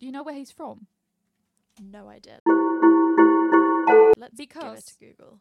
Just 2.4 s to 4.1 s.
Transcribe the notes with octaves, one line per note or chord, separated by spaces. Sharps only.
E4 G4 C5
E4 G4 C5
E4 G4 C5
E4 G4 C5
A4 C5 F#5 A5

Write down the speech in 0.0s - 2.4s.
Do you know where he's from? No idea.